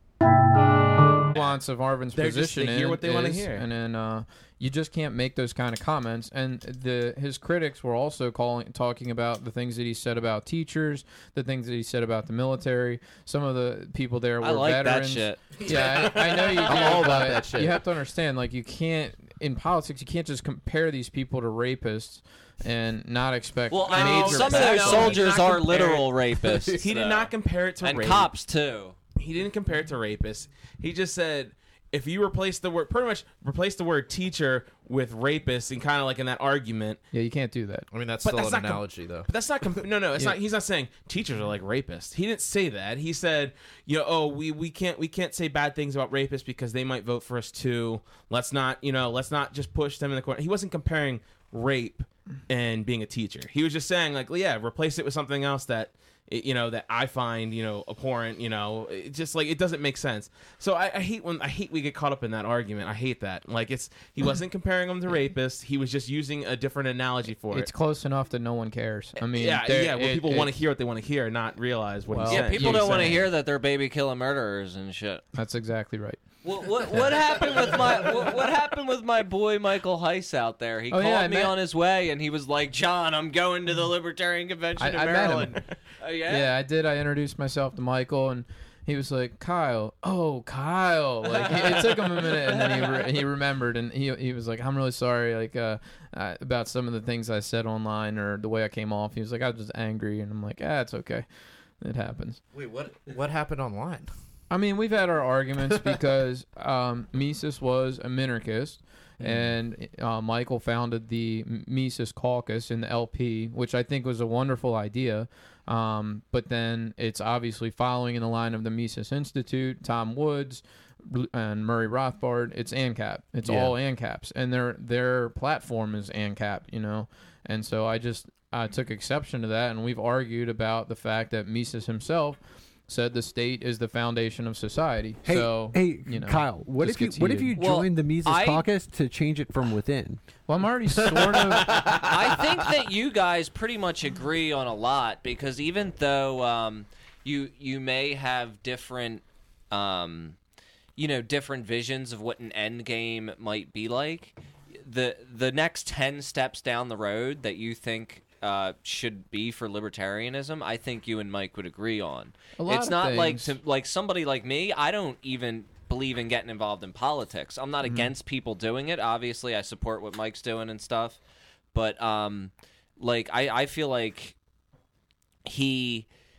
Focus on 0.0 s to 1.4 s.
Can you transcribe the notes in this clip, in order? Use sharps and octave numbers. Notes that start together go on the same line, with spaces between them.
G#2 C3 A#3 E4 G5 A6
G#3 D4 F6
D3 D6